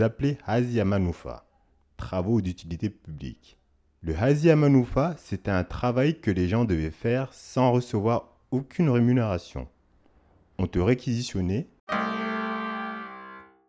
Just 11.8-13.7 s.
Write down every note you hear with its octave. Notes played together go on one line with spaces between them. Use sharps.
C2 A3 G4 D#5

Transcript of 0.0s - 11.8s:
appelait Hazi Amanoufa, travaux d'utilité publique. Le Hazi Amanoufa, c'était un travail que les gens devaient faire sans recevoir aucune rémunération. On te réquisitionnait,